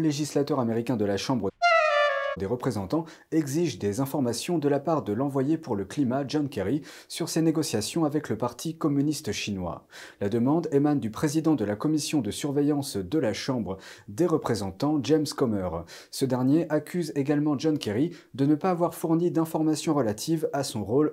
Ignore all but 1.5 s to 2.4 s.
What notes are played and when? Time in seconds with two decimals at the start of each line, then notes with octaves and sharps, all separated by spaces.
1.62 F5
1.71 E5
1.80 D#5
1.90 D5
2.09 C#5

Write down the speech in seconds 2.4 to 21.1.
des représentants exige des informations de la part de l'envoyé pour le climat John Kerry sur ses négociations avec le Parti communiste chinois. La demande émane du président de la commission de surveillance de la Chambre des représentants, James Comer. Ce dernier accuse également John Kerry de ne pas avoir fourni d'informations relatives à son rôle